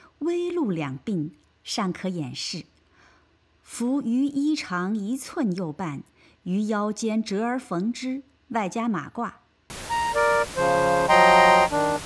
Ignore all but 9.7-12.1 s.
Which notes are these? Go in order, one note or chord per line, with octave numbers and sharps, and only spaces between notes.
A#5
A#4 D5
C#3 F3 C5
F3 F#3 D#5 G5 A#5 C6
D#3 D4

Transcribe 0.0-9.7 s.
微露两鬓，尚可掩饰。服于衣长一寸右半，于腰间折而缝之，外加马褂。